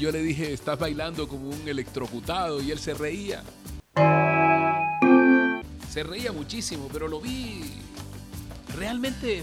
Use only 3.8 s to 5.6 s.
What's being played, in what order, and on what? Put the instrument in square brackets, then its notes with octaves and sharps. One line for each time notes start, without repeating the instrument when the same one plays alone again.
[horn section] F#2 E4 [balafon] D#3 D5 [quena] G#5
[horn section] A3 G5 [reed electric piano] C4 [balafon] F4